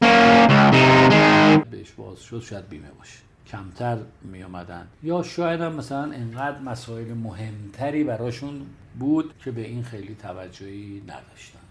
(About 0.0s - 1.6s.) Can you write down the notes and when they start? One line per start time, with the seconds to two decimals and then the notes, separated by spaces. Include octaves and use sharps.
0.03 A#3 C#4
0.49 C#2
0.73 C3 D#4
1.11 D#3 G#3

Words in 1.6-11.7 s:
بهش باز شد شاید بیمه باشه. کمتر می آمدن یا شاید هم مثلا انقدر مسائل مهمتری براشون بود که به این خیلی توجهی نداشتن.